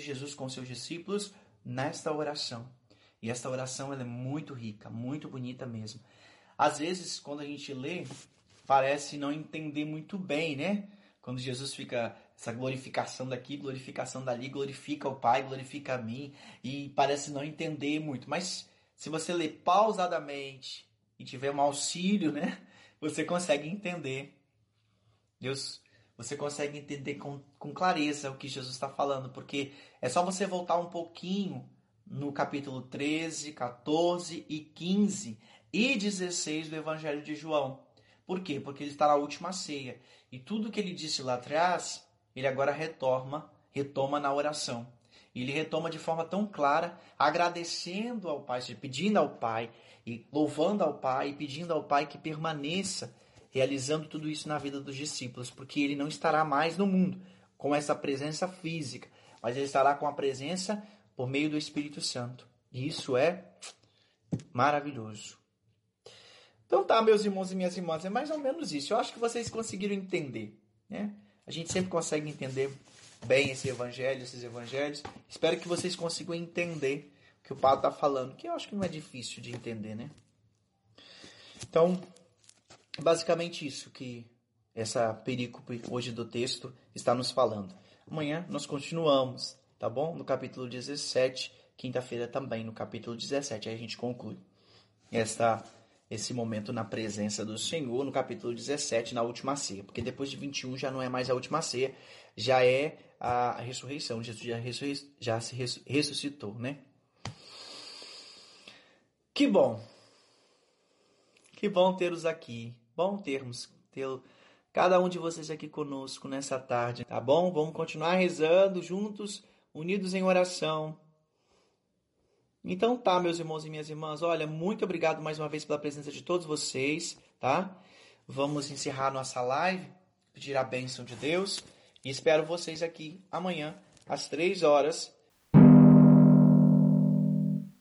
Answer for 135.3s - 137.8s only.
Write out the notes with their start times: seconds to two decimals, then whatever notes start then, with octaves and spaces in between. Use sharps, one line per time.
135.54 D#3 G3 B3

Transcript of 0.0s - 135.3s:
Jesus com seus discípulos nesta oração. E esta oração ela é muito rica, muito bonita mesmo. Às vezes, quando a gente lê, parece não entender muito bem, né? Quando Jesus fica essa glorificação daqui, glorificação dali, glorifica o Pai, glorifica a mim, e parece não entender muito. Mas se você ler pausadamente e tiver um auxílio, né? Você consegue entender. Deus, você consegue entender com, com clareza o que Jesus está falando, porque é só você voltar um pouquinho no capítulo 13, 14 e 15 e 16 do Evangelho de João. Por quê? Porque ele está na última ceia. E tudo que ele disse lá atrás, ele agora retoma, retoma na oração. E ele retoma de forma tão clara, agradecendo ao Pai, pedindo ao Pai, e louvando ao Pai, e pedindo ao Pai que permaneça realizando tudo isso na vida dos discípulos, porque ele não estará mais no mundo com essa presença física, mas ele estará com a presença por meio do Espírito Santo. E isso é maravilhoso. Então tá, meus irmãos e minhas irmãs, é mais ou menos isso. Eu acho que vocês conseguiram entender, né? A gente sempre consegue entender bem esse evangelho, esses evangelhos. Espero que vocês consigam entender o que o Paulo está falando, que eu acho que não é difícil de entender, né? Então, basicamente isso que essa perícope hoje do texto está nos falando. Amanhã nós continuamos, tá bom? No capítulo 17, quinta-feira também no capítulo 17, aí a gente conclui esta esse momento na presença do Senhor no capítulo 17, na última ceia. Porque depois de 21 já não é mais a última ceia, já é a ressurreição. Jesus já, já se ressuscitou, né? Que bom. Que bom tê-los aqui. Bom termos tê cada um de vocês aqui conosco nessa tarde, tá bom? Vamos continuar rezando juntos, unidos em oração então tá, meus irmãos e minhas irmãs, olha, muito obrigado mais uma vez pela presença de todos vocês, tá? Vamos encerrar nossa live, pedir a bênção de Deus e espero vocês aqui amanhã às três horas